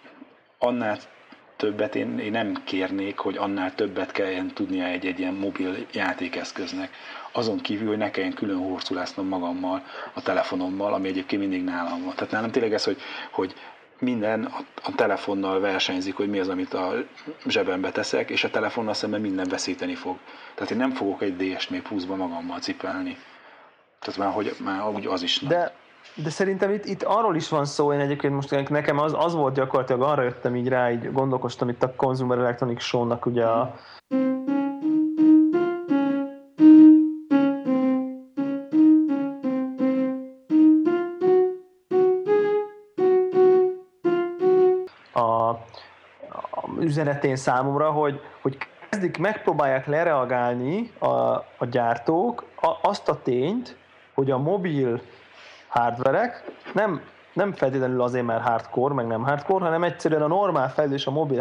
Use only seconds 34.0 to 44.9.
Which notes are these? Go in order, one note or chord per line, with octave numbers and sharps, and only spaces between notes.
C4
C#4
D#4
D#4
F4
C#4
D#4
C#4
C4
C#4
D#4
C#4
C4
C4
D#4
F4
F#4
F#4
G#4
F#4
F#4
F4
F#4